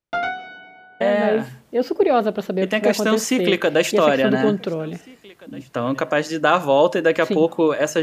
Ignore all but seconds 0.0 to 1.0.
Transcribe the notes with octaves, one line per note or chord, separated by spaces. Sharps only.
F5
F#5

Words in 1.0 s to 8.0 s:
É. Mas eu sou curiosa para saber e o que tem a questão cíclica da história, e né? Do controle. Então, capaz de dar a volta e daqui a Sim. pouco essa